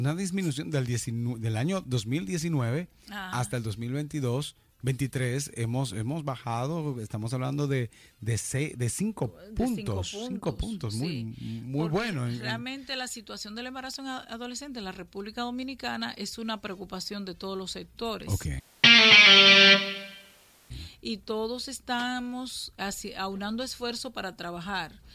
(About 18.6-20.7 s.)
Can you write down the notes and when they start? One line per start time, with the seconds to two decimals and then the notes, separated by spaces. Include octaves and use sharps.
18.84 A#3
18.98 A3
19.12 G#3
19.26 G3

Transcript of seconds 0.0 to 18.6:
una disminución del, 19 del año 2019 Ajá. hasta el 2022. 23 hemos hemos bajado, estamos hablando de de, seis- de cinco de puntos, cinco puntos, muy sí. muy Porque bueno. en- en- Realmente la situación del embarazo en adolescente en la República Dominicana es una preocupación de todos los sectores.